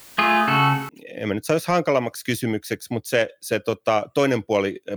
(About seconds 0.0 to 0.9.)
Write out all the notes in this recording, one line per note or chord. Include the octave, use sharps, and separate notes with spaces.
A3 F4 G#4
C#3 F#4 A4